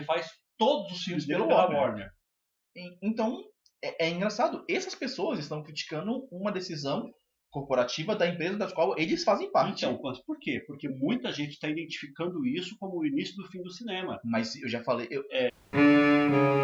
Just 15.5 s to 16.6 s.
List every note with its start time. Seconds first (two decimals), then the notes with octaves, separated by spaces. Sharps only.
15.74 D3
16.31 C#3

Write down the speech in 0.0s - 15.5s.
faz todos os filmes dele pela Warner. Warner. Então, é, é engraçado. Essas pessoas estão criticando uma decisão corporativa da empresa da qual eles fazem parte. Então, por quê? Porque muita gente está identificando isso como o início do fim do cinema. Mas eu já falei, eu- É.